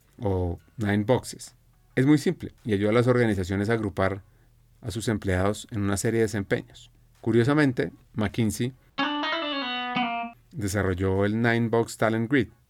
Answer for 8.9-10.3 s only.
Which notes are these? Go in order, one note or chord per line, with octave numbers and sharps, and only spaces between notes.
C#4
D4
D#4
E4
D4
C#4
B3
B3
A#3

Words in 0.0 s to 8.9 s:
o Nine Boxes. Es muy simple y ayuda a las organizaciones a agrupar a sus empleados en una serie de desempeños. Curiosamente, McKinsey